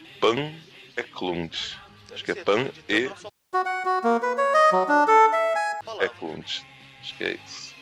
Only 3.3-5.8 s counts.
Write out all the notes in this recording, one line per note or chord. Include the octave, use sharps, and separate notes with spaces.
F#4
F#5
F#4
A#3
B4
C#5
D#5
F#3
D4
A4
E5
G#5